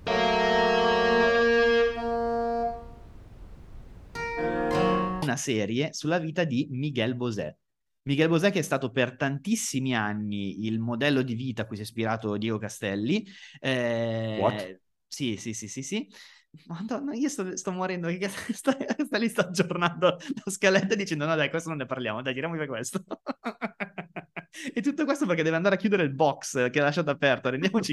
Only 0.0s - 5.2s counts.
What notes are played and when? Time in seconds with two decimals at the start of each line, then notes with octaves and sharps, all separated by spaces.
0.07 F#3 A3 A#4 F5
1.97 A#3
4.15 A#4
4.37 D#3 F3 A#3
4.71 F#3 C#5 C6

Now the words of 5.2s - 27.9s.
una serie sulla vita di Miguel Bosé. Miguel Bosé che è stato per tantissimi anni il modello di vita a cui si è ispirato Diego Castelli. Eh, What? Sì, sì, sì, sì, sì. Madonna, io sto, sto morendo, che sta, sta lì sto aggiornando la scaletta dicendo no dai, questo non ne parliamo, dai, tiriamo via questo. e tutto questo perché deve andare a chiudere il box che ha lasciato aperto, rendiamoci